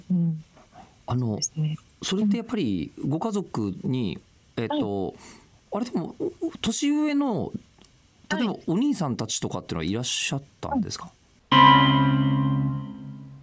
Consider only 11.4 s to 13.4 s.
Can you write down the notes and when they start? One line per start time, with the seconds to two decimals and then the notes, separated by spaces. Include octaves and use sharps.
11.52 C#2 C4 C#4 B5 C6